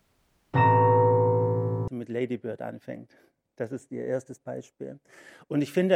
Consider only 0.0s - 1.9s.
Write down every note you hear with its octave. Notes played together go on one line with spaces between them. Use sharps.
A1 B2 C4 A#5 A#6 E7